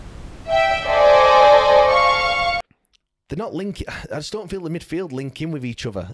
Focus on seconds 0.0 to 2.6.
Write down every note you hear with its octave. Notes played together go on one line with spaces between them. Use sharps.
E5 G5
A4 C5 D5 D#5 G#5
F5 C#6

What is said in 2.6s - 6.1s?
They're not linking. I just don't feel the midfield linking with each other.